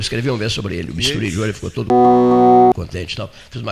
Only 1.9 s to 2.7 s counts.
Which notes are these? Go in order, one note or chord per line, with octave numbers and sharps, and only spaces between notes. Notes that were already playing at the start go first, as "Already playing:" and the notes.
Already playing: B2 B3
F#3
F#3